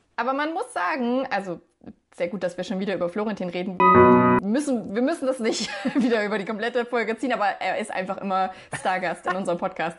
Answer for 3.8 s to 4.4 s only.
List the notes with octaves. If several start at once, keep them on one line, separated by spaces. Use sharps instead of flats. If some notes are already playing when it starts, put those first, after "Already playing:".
Already playing: F#3 B5 D#6
B2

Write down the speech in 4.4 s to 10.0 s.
Wir müssen, wir müssen das nicht wieder über die komplette Folge ziehen, aber er ist einfach immer Stargast in unserem Podcast.